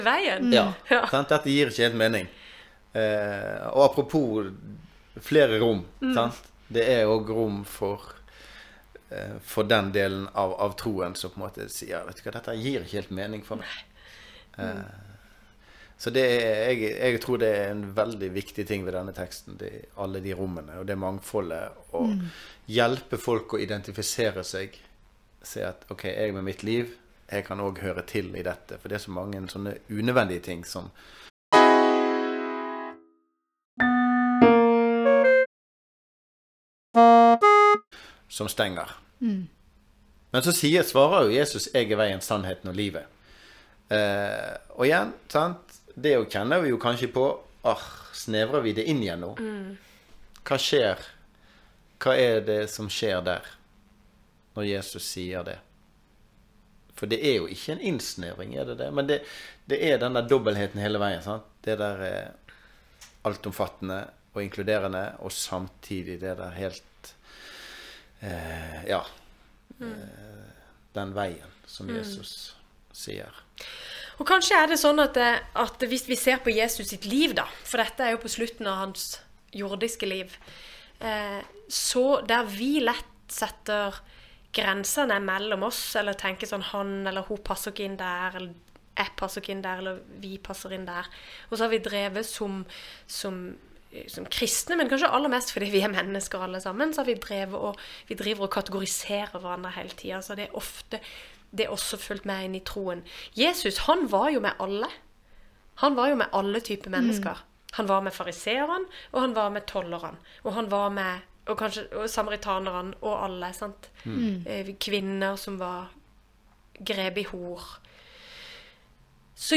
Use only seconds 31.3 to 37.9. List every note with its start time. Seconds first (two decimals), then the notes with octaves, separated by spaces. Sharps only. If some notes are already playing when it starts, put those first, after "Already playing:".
31.53 C4 E4 F#4 G#4 D#5 B5
33.80 B3 A6
34.42 A#3
35.05 C#5
35.24 C5
36.96 A#3
37.42 G#4